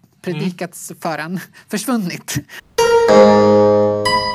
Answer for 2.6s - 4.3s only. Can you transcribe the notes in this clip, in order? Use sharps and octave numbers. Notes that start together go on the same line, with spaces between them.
A#4
G#2
B5